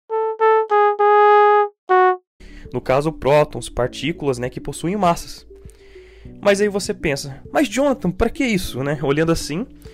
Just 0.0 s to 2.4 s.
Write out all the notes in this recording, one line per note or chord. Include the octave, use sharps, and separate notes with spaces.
A4
A4
G#4
G#4
F#4